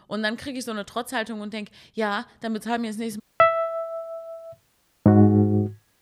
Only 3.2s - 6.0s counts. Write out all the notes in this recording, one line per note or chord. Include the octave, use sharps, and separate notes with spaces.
E5
G#2 F#4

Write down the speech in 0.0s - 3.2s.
Und dann kriege ich so eine Trotzhaltung und denke, ja, dann bezahlen wir das nächste